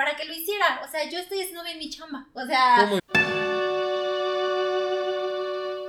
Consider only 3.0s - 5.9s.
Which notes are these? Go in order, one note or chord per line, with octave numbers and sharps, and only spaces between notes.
F#4 D5 A5